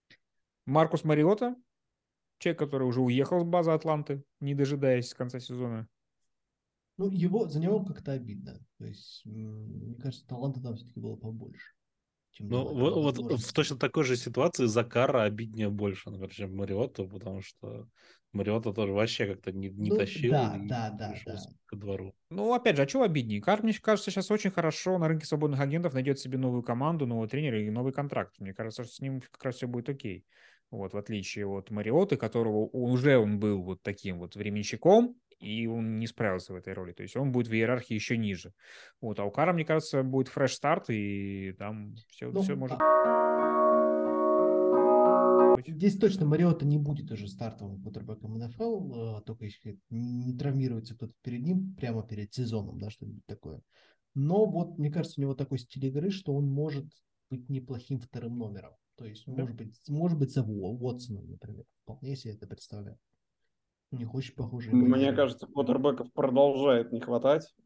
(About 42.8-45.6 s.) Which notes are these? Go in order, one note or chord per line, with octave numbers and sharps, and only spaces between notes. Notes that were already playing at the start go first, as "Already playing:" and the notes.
Already playing: D#4 F#4 C#5
A#3
D#4 F#4 C#5
A#3
D#4 F#4 C#5
F#3
B3 D#4 G#4
F#3
B3 D#4 G#4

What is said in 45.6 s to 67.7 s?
быть. Здесь точно Мариота не будет уже стартовым кутербэком НФЛ, э, только если не травмируется кто-то перед ним прямо перед сезоном, да, что-нибудь такое. Но вот, мне кажется, у него такой стиль игры, что он может быть неплохим вторым номером. То есть, Да. может быть, может быть, за Уо- Уотсоном, например. Вполне себе это представляю. У них очень похожие Мне кажется, квотербеков продолжает не хватать.